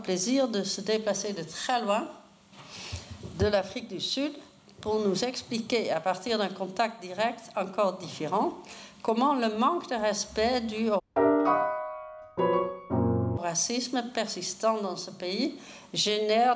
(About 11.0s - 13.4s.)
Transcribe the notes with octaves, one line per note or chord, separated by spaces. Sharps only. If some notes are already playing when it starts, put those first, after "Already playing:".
D4 G4 A#4 E5
D#5 F5 F#5 B5 C#6 D#6
F3 F#3 B4 C#5 B5
C#6
F#2 A#2 A#3 C4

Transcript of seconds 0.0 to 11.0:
plaisir de se déplacer de très loin de l'Afrique du Sud pour nous expliquer, à partir d'un contact direct encore différent, comment le manque de respect dû au